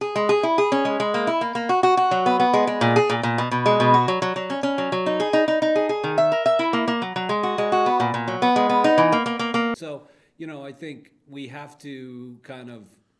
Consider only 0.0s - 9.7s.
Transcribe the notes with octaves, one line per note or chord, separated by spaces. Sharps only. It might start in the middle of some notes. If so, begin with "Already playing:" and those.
G#4
G#3
G#4
E4
G#4
C#4
G#3
G#3
A#3
E4
A#3
A#3
F#4
F#4
F#4
F#3
B3
B3
G#3
G#3
A#2
G#4
A#2
A#2
B2
B2
G#3
B2
F#4
F#3
F#3
F#3
C#4
C#4
F#3
F#3
D#4
G#4
D#4
D#4
D#4
G#4
G#4
D#3
E5
A#4
E5
E4
A#3
A#3
F#3
F#3
G#3
F#4
G#3
F#4
B3
A#2
A#2
F#3
B3
G#3
B3
D#4
E3
A#3
A#3
A#3
A#3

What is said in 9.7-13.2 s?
So, you know, I think we have to kind of